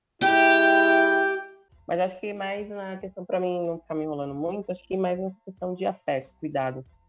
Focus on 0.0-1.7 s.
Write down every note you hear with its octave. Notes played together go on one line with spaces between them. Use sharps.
G#3 E4 G4 G5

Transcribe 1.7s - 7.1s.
Mas acho que mais na questão, para mim, não ficar me enrolando muito, acho que mais na questão de afeto, cuidado